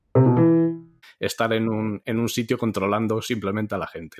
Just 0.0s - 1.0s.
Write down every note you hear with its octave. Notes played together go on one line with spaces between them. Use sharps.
C3
B2
E3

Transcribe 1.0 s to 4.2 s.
estar en un, en un sitio controlando simplemente a la gente.